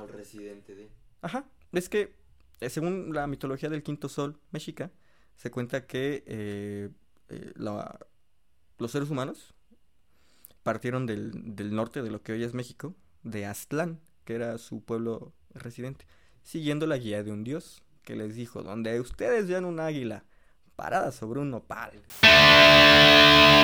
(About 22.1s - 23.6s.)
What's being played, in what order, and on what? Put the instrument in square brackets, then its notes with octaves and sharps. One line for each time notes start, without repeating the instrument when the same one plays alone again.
[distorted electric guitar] D3 A3